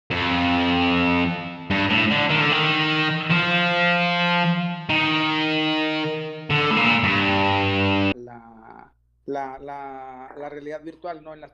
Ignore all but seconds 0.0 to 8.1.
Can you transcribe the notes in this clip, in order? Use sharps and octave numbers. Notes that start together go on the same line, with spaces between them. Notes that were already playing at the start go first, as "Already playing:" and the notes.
F2
G2
A2
D3
D#3
D3
D#3
F3
D#3
D3
A2
A#2
G2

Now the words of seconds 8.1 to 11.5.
la, la, la realidad virtual, ¿no? En las